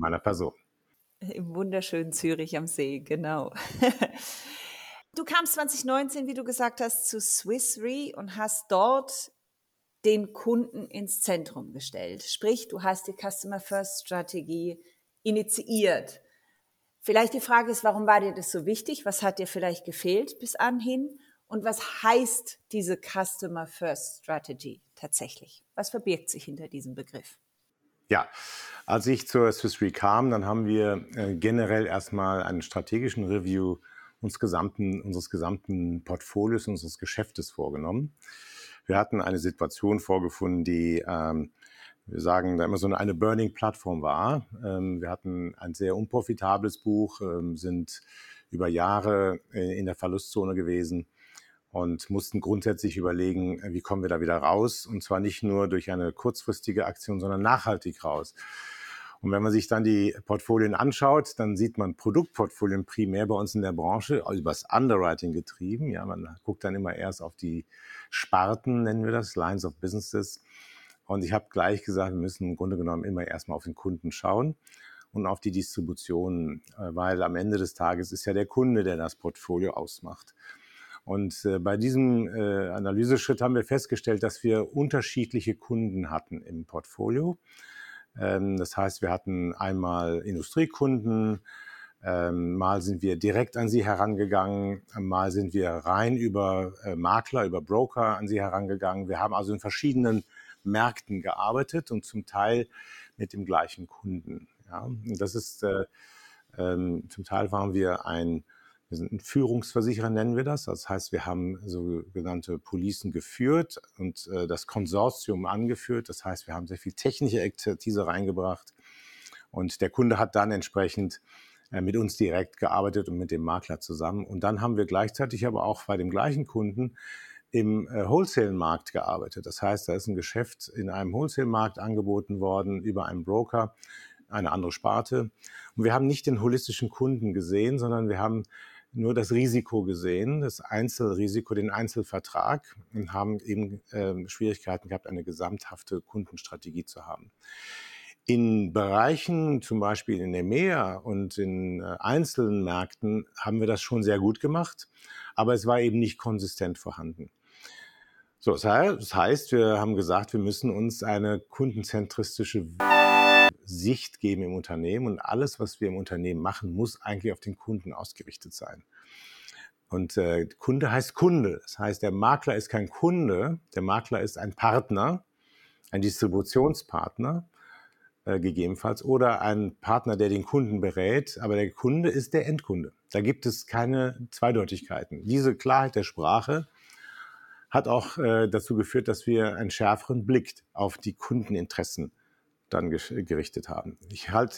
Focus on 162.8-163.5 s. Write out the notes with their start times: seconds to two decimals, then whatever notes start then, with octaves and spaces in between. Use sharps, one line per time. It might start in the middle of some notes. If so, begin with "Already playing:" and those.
Already playing: G3 B3 D4
162.88 A5